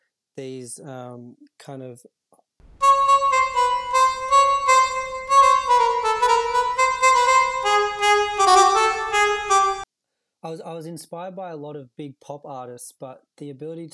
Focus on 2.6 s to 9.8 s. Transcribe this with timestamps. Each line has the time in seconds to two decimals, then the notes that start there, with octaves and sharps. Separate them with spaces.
2.82 C#5
3.08 C#5
3.32 C5
3.56 B4
3.94 C5
4.31 C#5
4.68 C5
5.30 C#5
5.42 C5
5.69 B4
5.79 A#4
6.04 A4
6.22 B4
6.28 A#4
6.53 B4
6.78 C5
7.02 C5
7.15 B4
7.27 C5
7.65 G#4
8.02 G#4
8.39 G4
8.47 F#4
8.56 G4
8.76 A4
9.13 G#4
9.50 G4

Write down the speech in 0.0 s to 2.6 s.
these um, kind of.